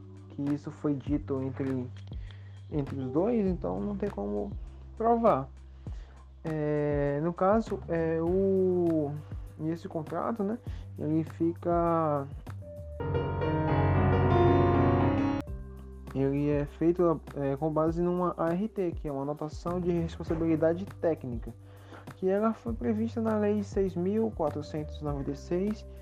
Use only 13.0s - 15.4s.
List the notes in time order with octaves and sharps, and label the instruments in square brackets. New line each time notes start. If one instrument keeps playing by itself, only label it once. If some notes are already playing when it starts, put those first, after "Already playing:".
Already playing: [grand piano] F#1 D#2 A#4
F#1 A#4
D#3 A#4
F#1 G#4
C2 F#4
A#4
B2
F4
B2 C#4
B2 C#4
G#2 C#4
C#4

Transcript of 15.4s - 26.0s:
ele é feito é, com base numa ART, que é uma anotação de responsabilidade técnica, que ela foi prevista na Lei 6.496